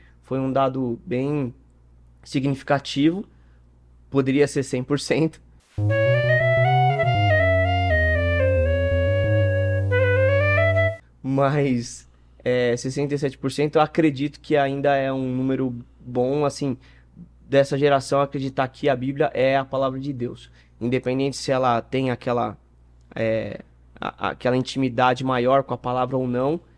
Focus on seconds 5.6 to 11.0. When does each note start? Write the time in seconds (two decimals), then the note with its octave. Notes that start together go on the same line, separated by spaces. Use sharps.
5.78 G#2
5.89 A2 C#5
6.06 B2
6.14 D5
6.24 B2
6.29 D#5
6.40 B2 E5
6.57 B2
6.65 C3 F#5
6.89 C#3 F5
6.97 E5
7.03 B2 F5
7.15 G#2
7.27 G2 D#5
7.40 F#2 E5
7.65 F5
7.90 E2 D#5
8.15 F2 D5
8.40 F#2 C5
8.56 E2
8.66 C#5
8.74 F2
8.91 F2
9.07 G2
9.24 G#2
9.41 G2
9.91 B4
9.99 C5
10.04 B4
10.16 C5
10.29 C#5
10.40 D5
10.57 E5
10.75 E5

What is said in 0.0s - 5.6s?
foi um dado bem significativo. Poderia ser 100%,